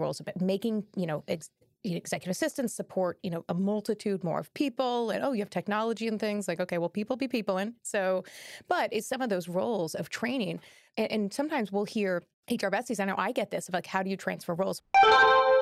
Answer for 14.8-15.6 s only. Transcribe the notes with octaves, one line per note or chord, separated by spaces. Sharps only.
G5
A4
C5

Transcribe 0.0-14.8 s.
roles a bit, making you know ex- executive assistants support you know a multitude more of people and oh you have technology and things. Like okay well people be people in. So but it's some of those roles of training and, and sometimes we'll hear HR besties, I know I get this of like, how do you transfer roles?